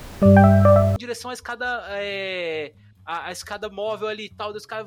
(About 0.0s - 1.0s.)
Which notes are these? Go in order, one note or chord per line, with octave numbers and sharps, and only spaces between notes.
G2 G3 D5
G5
E5
D5
E5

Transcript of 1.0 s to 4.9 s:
direção à escada. É, a, a, escada móvel ali e tal, os caras